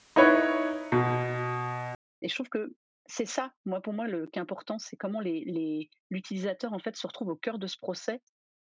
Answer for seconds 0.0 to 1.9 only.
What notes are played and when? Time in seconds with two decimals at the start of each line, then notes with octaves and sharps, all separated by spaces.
0.16 D#4 E4 B4 C#5
0.92 B2